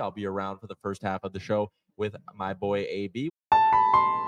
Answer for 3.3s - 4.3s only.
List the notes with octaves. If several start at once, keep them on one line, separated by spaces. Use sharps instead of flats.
A5
B5
C6